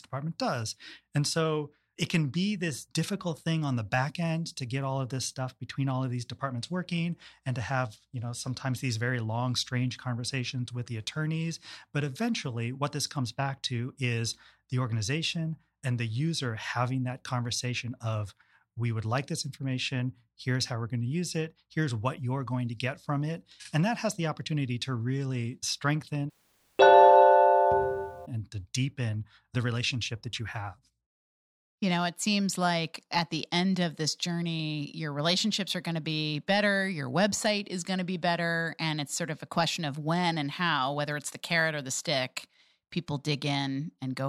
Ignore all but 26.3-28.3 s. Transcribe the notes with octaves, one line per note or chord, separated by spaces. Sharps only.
G4 C5 D5 F5 A5 F#6